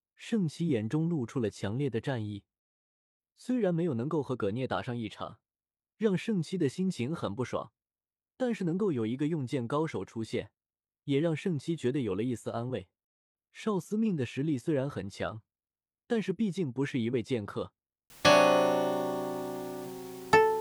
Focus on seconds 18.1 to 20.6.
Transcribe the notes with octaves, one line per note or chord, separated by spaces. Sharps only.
C3 F#3 D4 G#5
A4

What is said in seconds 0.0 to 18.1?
圣骑眼中露出了强烈的战意，虽然没有能够和葛聂打上一场，让圣骑的心情很不爽，但是能够有一个用剑高手出现，也让圣骑觉得有了一丝安慰。少司命的实力虽然很强，但是毕竟不是一位剑客，